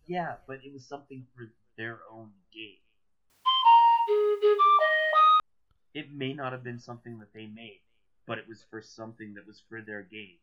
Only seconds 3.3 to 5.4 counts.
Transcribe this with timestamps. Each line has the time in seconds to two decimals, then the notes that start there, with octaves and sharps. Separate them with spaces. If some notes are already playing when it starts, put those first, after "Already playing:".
3.46 C6
3.64 A#5
4.08 G#4
4.41 G#4
4.59 D6
4.80 D#5
5.14 D#6